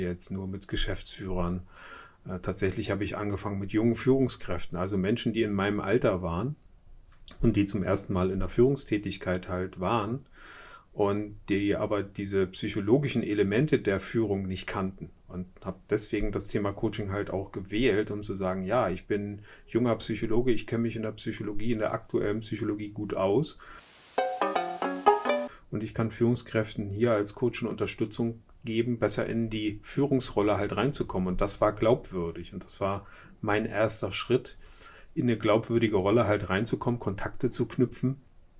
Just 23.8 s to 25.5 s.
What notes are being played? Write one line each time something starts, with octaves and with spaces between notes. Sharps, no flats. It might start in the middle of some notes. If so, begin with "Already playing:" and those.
C5 F#5
G3 D#4 C#5
F3 F#5
F#3 C#4
G#4 G#5 A#5
B3 C#5 D5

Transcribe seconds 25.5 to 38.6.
und ich kann Führungskräften hier als Coach eine Unterstützung geben, besser in die Führungsrolle halt reinzukommen. Und das war glaubwürdig. Und das war mein erster Schritt, in eine glaubwürdige Rolle halt reinzukommen, Kontakte zu knüpfen.